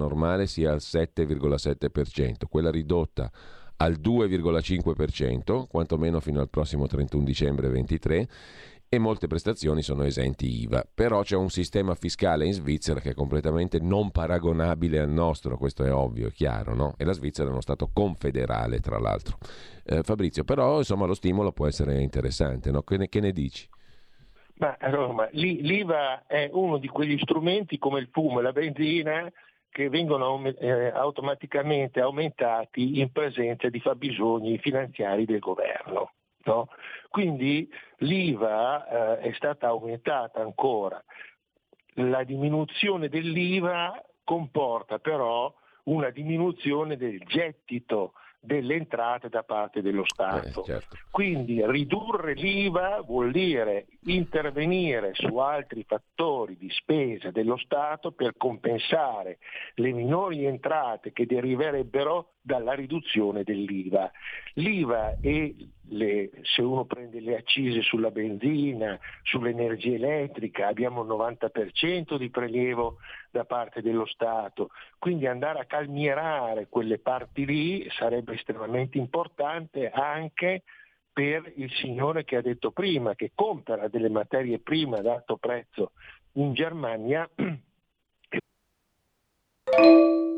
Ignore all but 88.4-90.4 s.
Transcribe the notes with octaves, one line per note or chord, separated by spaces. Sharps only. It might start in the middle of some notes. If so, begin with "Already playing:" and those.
C5
E5
E4
D5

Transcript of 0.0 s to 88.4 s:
normale sia al 7,7%, quella ridotta al 2,5%, quantomeno fino al prossimo 31 dicembre 23, e molte prestazioni sono esenti IVA. Però c'è un sistema fiscale in Svizzera che è completamente non paragonabile al nostro, questo è ovvio, è chiaro, no? E la Svizzera è uno Stato confederale, tra l'altro. Eh, Fabrizio, però insomma lo stimolo può essere interessante, no? Che ne, che ne dici? Ma Roma, l'IVA è uno di quegli strumenti come il fumo e la benzina che vengono eh, automaticamente aumentati in presenza di fabbisogni finanziari del governo. no? Quindi l'IVA eh, è stata aumentata ancora. La diminuzione dell'IVA comporta però una diminuzione del gettito delle entrate da parte dello Stato. Quindi ridurre l'IVA vuol dire intervenire su altri fattori di spesa dello Stato per compensare le minori entrate che deriverebbero dalla riduzione dell'IVA. L'IVA e le, se uno prende le accise sulla benzina, sull'energia elettrica, abbiamo il 90% di prelievo da parte dello Stato, quindi andare a calmierare quelle parti lì sarebbe estremamente importante anche per il signore che ha detto prima, che compra delle materie prime ad alto prezzo in Germania e